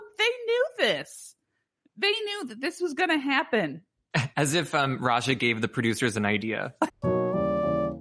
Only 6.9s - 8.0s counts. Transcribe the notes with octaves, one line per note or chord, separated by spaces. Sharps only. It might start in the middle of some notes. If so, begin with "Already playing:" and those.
B2 F#3 A#3 D#4 F#4 C#5
D#2 C#3 E3 G3 D5
D#2 C#3 E3 G3